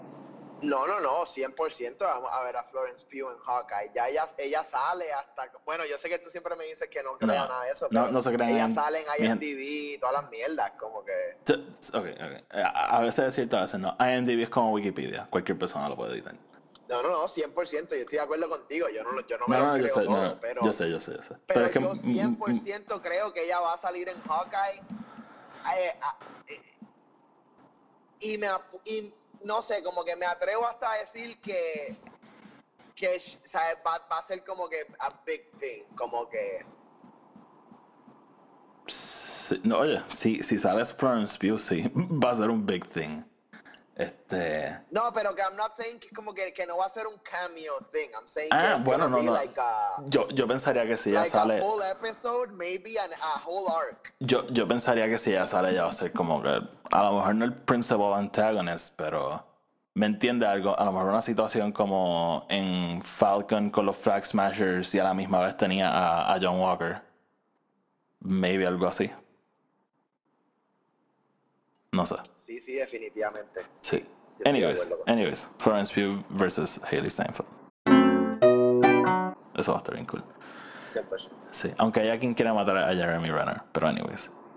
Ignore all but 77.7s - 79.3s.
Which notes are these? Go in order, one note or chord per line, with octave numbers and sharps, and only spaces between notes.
F#2 A3 C4
B2 D#5
G3 D4 G5
F#3